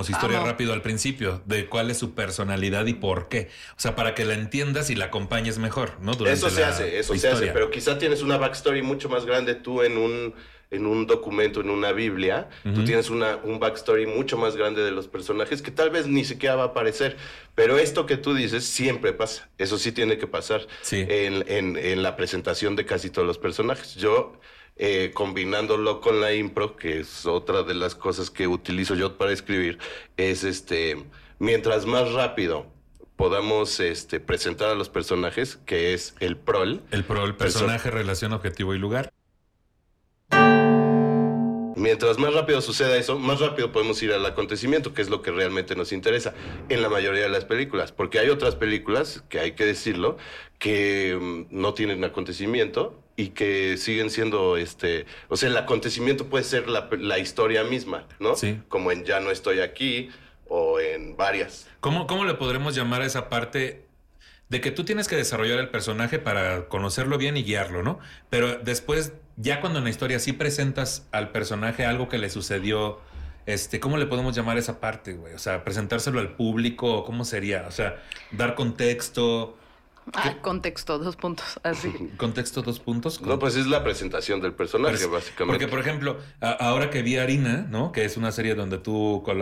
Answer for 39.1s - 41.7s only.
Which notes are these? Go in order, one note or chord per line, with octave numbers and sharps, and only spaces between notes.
A2 D3 A#3 G4 G5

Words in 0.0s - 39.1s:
su historia Amo. rápido al principio, de cuál es su personalidad y por qué. O sea, para que la entiendas y la acompañes mejor, ¿no? Durante Eso se la hace, eso se historia. hace, pero quizá tienes una backstory mucho más grande tú en un, en un documento, en una Biblia, tú tienes una, un backstory mucho más grande de los personajes que tal vez ni siquiera va a aparecer, pero esto que tú dices siempre pasa, eso sí tiene que pasar Sí. en, en- en la presentación de casi todos los personajes. Yo, eh, combinándolo con la impro, que es otra de las cosas que utilizo yo para escribir, es este, mientras más rápido podamos este, presentar a los personajes, que es el prol. El, pro, el personaje, relación, objetivo y lugar.